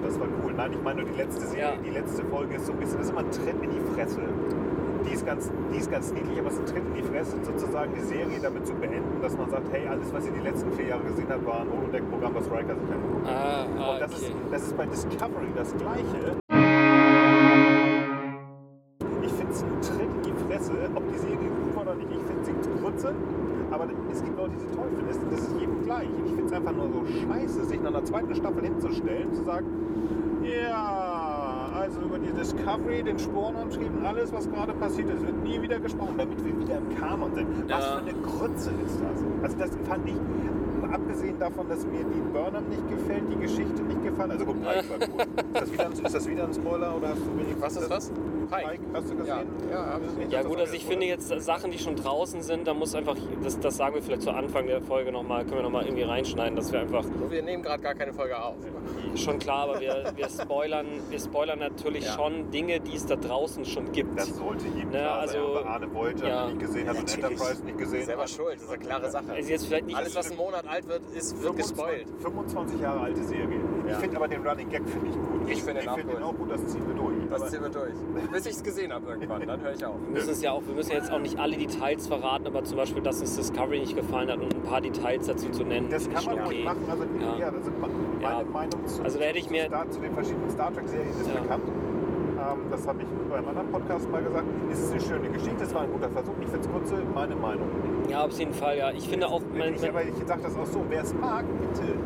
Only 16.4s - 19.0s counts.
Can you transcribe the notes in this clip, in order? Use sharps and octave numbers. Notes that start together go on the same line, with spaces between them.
C#3 D#4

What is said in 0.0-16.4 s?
Das war cool. Nein, ich meine nur die letzte Serie, Ja. die letzte Folge ist so ein bisschen, das ist immer ein Tritt in die Fresse. Die ist ganz, die ist ganz niedlich, aber es ist ein Tritt in die Fresse, sozusagen die Serie damit zu beenden, dass man sagt, hey, alles, was ihr die letzten vier Jahre gesehen habt, war ein Holodeck-Programm, was Riker sich angeguckt hat. Ah, Und das, okay. ist, das ist bei Discovery das Gleiche.